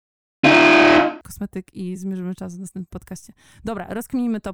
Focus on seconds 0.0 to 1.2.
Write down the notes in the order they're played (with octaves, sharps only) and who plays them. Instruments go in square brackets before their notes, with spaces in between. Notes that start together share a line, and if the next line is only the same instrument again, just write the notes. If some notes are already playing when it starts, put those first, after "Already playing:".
[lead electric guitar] D#4 F4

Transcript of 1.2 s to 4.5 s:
kosmetyk i zmierzymy czas w następnym podcaście. Dobra, rozkminimy to